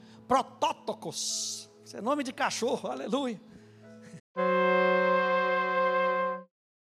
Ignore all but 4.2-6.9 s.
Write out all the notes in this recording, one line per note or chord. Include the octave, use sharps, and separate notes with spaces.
F#3 C5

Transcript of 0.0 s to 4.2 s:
protótocos. Isso é nome de cachorro, aleluia.